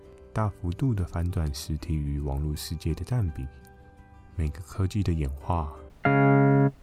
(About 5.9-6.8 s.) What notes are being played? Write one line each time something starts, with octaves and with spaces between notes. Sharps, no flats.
C#3 G#3 F5